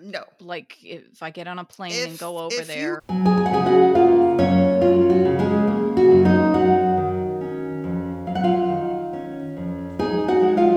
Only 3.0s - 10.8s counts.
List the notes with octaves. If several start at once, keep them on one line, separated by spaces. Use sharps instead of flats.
F#3 G#5
G#4 G#5
G#5
F#5
C#3 G#4 G#5
F#4 F#5
A#3 F4 F5
F#2 C#4 C#5
F#3 F4
F#4
C#3
G#3 G#4
A#3
F#4
F#2
D#4 D#5
F#3 F#4 F#5
D#3
C#4
F2
F#3 F5
F#5
F4 F5
D#3
C#4
F2
D#4 G#4 G#5
F#4 F#5
G#3
F4 F5